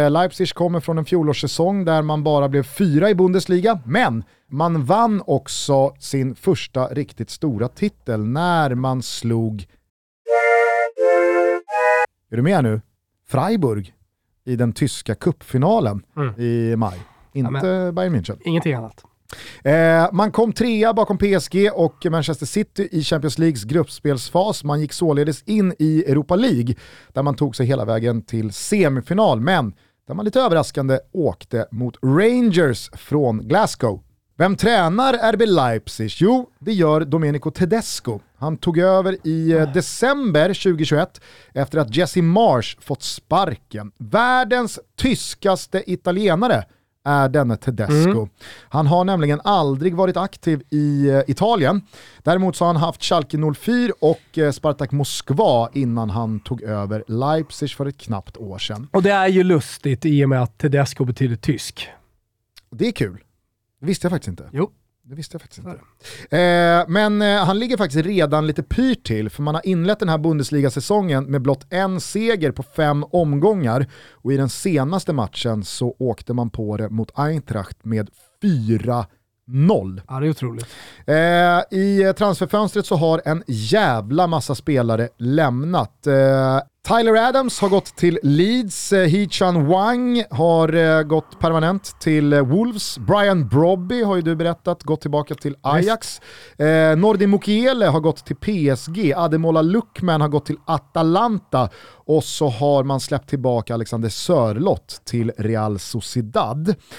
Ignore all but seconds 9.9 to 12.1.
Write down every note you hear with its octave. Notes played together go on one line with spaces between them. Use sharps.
A#4 D5 F5
F4 A4 C5
B4 D#5 G#5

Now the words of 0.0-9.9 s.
Leipzig kommer från en fjolårssäsong där man bara blev fyra i Bundesliga, men man vann också sin första riktigt stora titel när man slog,